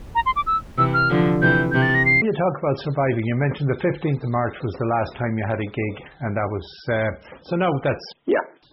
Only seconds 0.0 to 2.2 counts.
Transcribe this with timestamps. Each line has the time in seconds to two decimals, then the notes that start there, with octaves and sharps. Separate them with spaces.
0.15 A#5
0.26 C6
0.36 D6
0.47 E6
0.78 C3 E3 E6
0.94 F6
1.10 D3 F3
1.42 C3 E3 G6
1.71 C3 G6
1.82 A6
1.95 A#6
2.06 C7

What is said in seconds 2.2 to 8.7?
you talk about surviving, you mentioned the 15th of March was the last time you had a gig, and that was uh, so now that's yeah.